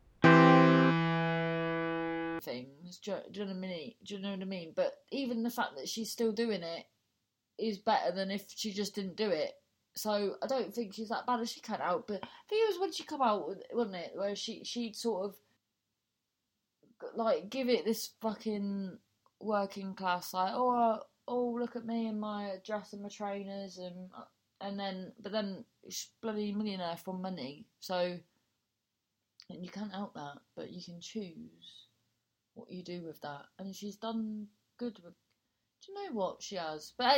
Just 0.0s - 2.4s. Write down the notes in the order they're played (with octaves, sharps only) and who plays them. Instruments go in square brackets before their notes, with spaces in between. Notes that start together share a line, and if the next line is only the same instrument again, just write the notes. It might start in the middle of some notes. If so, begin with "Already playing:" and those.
[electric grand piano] E3 [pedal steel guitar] C4 G4 C5